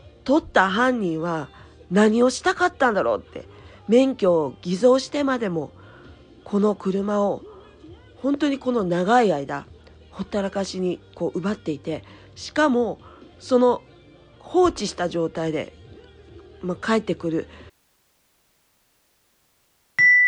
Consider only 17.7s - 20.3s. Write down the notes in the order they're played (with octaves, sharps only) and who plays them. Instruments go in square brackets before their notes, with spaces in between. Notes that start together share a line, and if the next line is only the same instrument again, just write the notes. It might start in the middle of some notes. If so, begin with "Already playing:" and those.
[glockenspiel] B6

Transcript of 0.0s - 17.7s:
取った犯人は何をしたかったんだろうって。免許を偽造してまでも、この車を、本当にこの長い間、ほったらかしにこう奪っていて、しかも、その放置した状態でまあ、帰ってくる